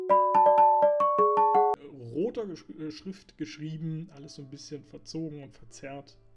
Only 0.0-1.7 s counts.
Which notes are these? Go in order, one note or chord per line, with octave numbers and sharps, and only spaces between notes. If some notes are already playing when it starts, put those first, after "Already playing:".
Already playing: F#4
D5 B5
A5
D5
A5
D5
C#6
G#4 C#6
A5
G#4 F#5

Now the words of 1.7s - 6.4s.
roter Gesch äh, Schrift geschrieben, alles so ein bisschen verzogen und verzerrt,